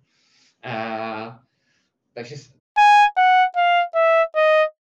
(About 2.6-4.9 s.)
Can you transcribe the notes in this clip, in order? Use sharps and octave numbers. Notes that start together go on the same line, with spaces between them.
G#5
F#5
F5
E5
D#5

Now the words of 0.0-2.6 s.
a, takže